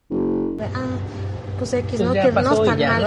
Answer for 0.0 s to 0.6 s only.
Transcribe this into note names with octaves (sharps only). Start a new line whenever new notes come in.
F#1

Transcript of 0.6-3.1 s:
de, ah, pues X, Pues ¿no? Que no están ya, mal ¿no?